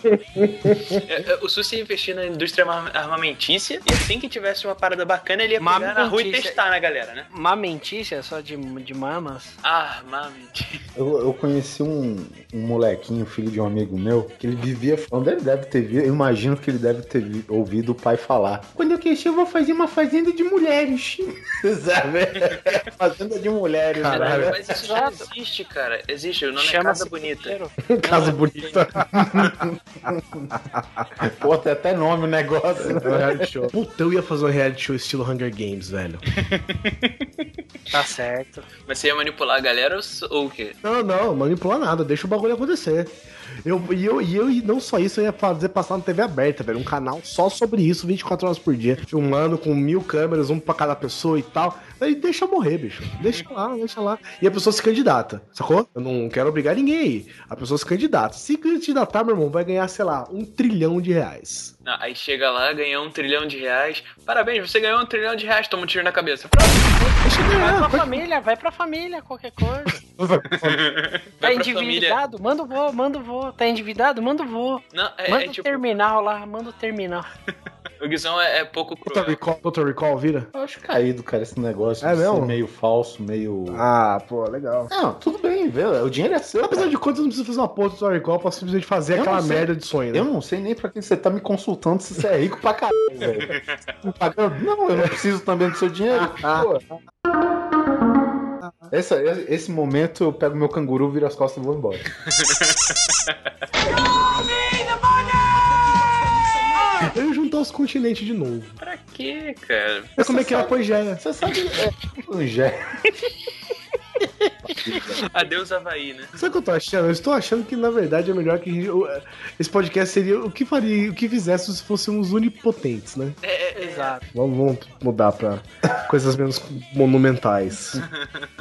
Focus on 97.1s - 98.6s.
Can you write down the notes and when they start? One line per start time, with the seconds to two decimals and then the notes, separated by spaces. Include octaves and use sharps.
97.25 F4
97.34 D#4
97.42 F4
97.72 D#4
97.87 C#4
98.01 A#3
98.15 C#4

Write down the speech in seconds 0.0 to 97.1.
É, é, O SUS ia investir na indústria arma- armamentícia e assim que tivesse uma parada bacana, ele ia pegar na rua e testar na galera, né? Mamentícia só de, de mamas. Armamentícia. Eu, eu conheci um, um molequinho, filho de um amigo meu, que ele vivia falando, ele deve ter visto, eu imagino que ele deve ter vi- ouvido o pai falar. Quando eu crescer, eu vou fazer uma fazenda de mulheres. Sabe? fazenda de mulheres. Caralho. né? Mas isso já existe, cara. Existe, o nome é Chama-se Casa Bonita. Casa bonita. Pô, tem até nome o negócio. É reality show. Puta, eu ia fazer um reality show estilo Hunger Games, velho. Tá certo. Mas você ia manipular a galera ou o quê? Não, não, manipular nada, deixa o bagulho acontecer. Eu, e, eu, e eu, e não só isso, eu ia fazer passar na TV aberta, velho. Um canal só sobre isso, 24 horas por dia. Filmando com mil câmeras, um pra cada pessoa e tal. Aí deixa morrer, bicho. Deixa lá, deixa lá. E a pessoa se candidata, sacou? Eu não quero obrigar ninguém aí. A pessoa se candidata. Se candidatar, meu irmão, vai ganhar, sei lá, um trilhão de reais. Não, aí chega lá, ganhou um trilhão de reais. Parabéns, você ganhou um trilhão de reais, toma um tiro na cabeça. Pronto. Vai pra família, vai pra família, qualquer coisa. Tá endividado? Manda o vô, manda o vô. Tá endividado? Manda o vô. Não, é, Manda é o tipo, terminal lá, manda o terminal. o Guizão é, é pouco Total cruel. Recall, Total Recall vira? Eu acho caído, cara, esse negócio. É mesmo? meio falso, meio. Ah, pô, legal. Não, tudo bem, vê, o dinheiro é seu. Apesar cara. de contas, não precisa fazer uma porra do Total Recall pra simplesmente fazer Eu aquela merda de sonho, né? Eu não sei nem pra que você tá me consultando se você é rico pra caralho, velho. Pagando? Não, eu não preciso também do seu dinheiro. Pô,